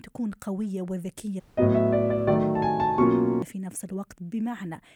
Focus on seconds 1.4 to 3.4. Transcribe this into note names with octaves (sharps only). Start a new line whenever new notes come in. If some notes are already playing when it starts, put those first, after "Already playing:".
A2 F#3 B3 D#5
E5
D5
D5
D#3 F#3 A3 D5
A5
G#5
A5
B2 F#3 A#3 C#4 F4 C#6